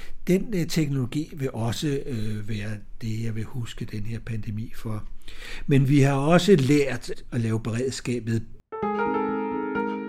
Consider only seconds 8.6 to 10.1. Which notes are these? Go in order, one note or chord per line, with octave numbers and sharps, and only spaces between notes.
A4
G#3 G#4
A#4
C4 D#4 G#4
A4
G#3
C4 D#4 G#4
G#3 A#4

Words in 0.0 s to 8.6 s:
den øh, teknologi vil også øh, være det, jeg vil huske den her pandemi for. Men vi har også lært at lave beredskabet